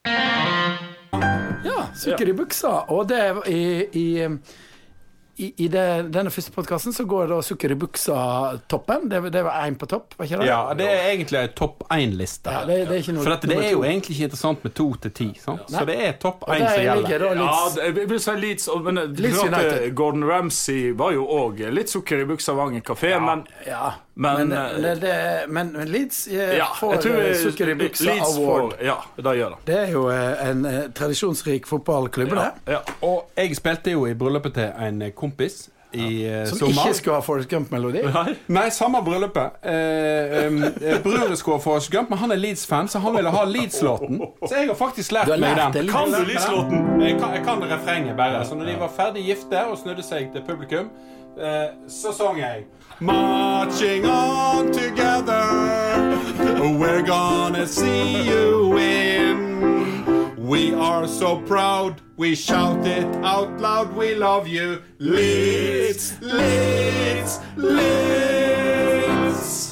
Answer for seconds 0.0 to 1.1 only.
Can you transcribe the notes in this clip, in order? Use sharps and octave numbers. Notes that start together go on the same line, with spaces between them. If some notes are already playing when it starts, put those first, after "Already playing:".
A#3
C4
A#3
D#3
F3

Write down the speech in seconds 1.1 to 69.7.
Ja, sukker i buksa. Og det i, i, i, i det, denne første podkasten så går da sukker i buksa-toppen. Det, det var én på topp, var ikke det? Ja, det er egentlig ei topp én-liste. Ja, det, det For dette, det er jo egentlig ikke interessant med to til ti. ja. Så det er topp én som gjelder. Ja, jeg vil si Leeds, men Leeds eh, United. Gordon Ramsay var jo òg litt sukker i buksa Vangen kafé, men Ja, Men, men, det, det, men, men Leeds eh, ja, får eh, eh, sukker i buksa Leeds award. får Ja, det gjør det. Det er jo eh, en eh, tradisjonsrik fotballklubb, det. Ja. Og jeg spilte jo i bryllupet til en kompis i ja. Som sommer. ikke skulle ha Forest Gump-melodi. Nei, samme bryllupet. Eh, eh, Brødre skulle ha Forrest Gump, men han er Leeds-fan, så han ville ha Leeds-låten. Så jeg har faktisk lært, har meg lært den. det, Kan du Leeds? Leeds-låten? Jeg kan, jeg kan refrenget bare. Så når de var ferdig gifte og snudde seg til publikum, eh, så sang jeg Marching on together, we're gonna see you win. We are so proud, we shout it out loud, we love you. Leeds, Leeds, Leeds.